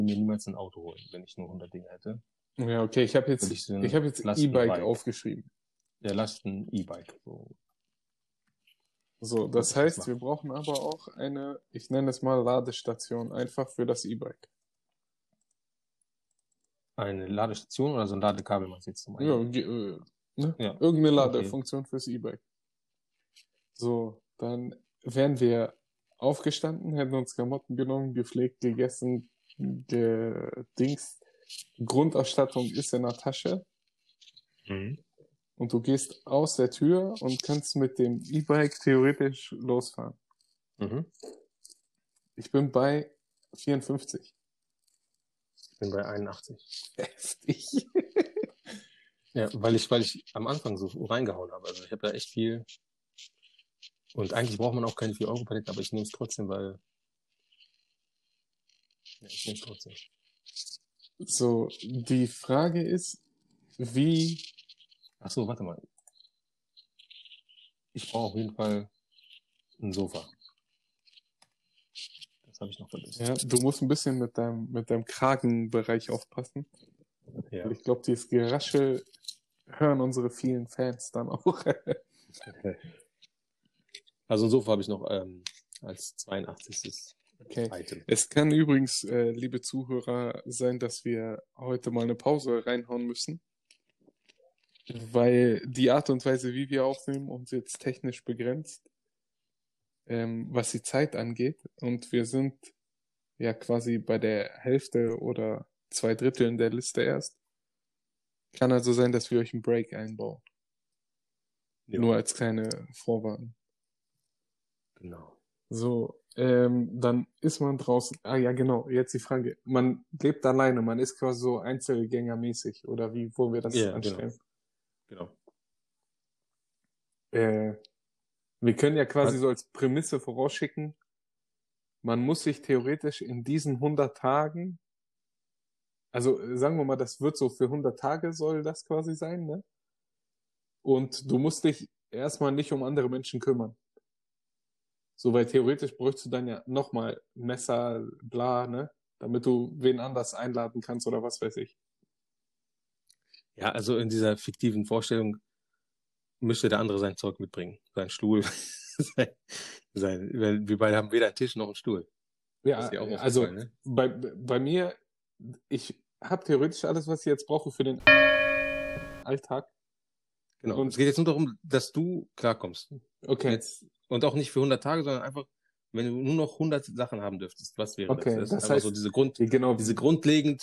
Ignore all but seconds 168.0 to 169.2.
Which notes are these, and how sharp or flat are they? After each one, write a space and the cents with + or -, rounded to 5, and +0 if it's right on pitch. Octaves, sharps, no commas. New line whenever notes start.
C#4 +0 D#5 -45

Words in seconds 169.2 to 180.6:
Alltag. Genau. Und- es geht jetzt nur darum, dass du klarkommst. Okay, Jetzt, und auch nicht für 100 Tage, sondern einfach, wenn du nur noch 100 Sachen haben dürftest, was wäre Okay, das? Das, das heißt- so diese Grund, genau, diese grundlegend